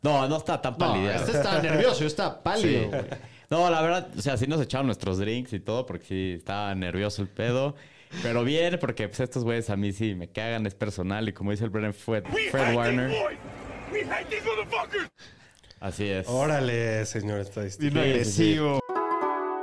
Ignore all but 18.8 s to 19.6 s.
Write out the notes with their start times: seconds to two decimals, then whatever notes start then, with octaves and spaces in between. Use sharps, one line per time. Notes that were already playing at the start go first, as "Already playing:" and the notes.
Already playing: B4
18.89 F#4
18.95 E4 G#4
19.11 E4
19.21 D4 F#4